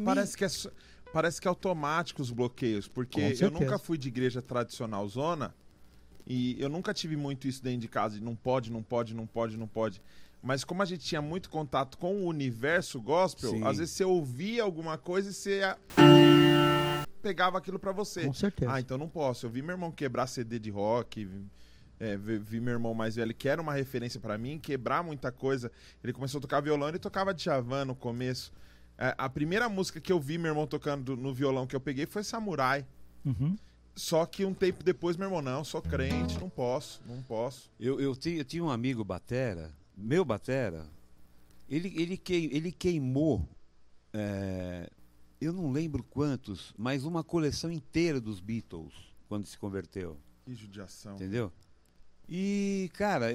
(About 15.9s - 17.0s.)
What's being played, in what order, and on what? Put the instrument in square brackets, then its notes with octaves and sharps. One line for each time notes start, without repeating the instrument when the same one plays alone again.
[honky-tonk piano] D3 F3